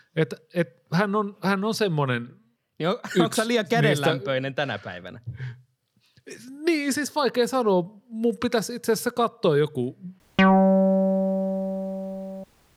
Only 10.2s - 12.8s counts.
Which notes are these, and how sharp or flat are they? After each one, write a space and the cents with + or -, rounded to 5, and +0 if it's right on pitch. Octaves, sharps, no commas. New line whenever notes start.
G3 -40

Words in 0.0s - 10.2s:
että et hän on, hän on semmoinen Joo, onko sä liian kädenlämpöinen niistä... tänä päivänä? Niin, siis vaikea sanoa. Mun pitäisi itse asiassa katsoa joku